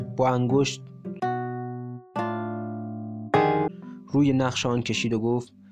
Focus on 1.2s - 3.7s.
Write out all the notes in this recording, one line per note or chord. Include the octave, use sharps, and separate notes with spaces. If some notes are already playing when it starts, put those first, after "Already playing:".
B2 F#4
A2 D4 F4
F2 D3 D#3 G4 G#4 C6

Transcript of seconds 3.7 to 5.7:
روی نقش آن کشید و گفت